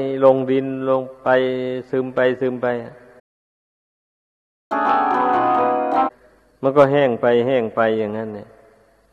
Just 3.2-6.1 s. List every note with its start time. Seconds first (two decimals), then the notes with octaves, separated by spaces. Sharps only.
4.71 A3 C#4 D4 G#4
4.85 B3 G4 A4 G#5
5.11 F#3 B3
5.33 B2 D#4 F4 F#5
5.54 A#3 B4
5.91 D#3 A#3 C4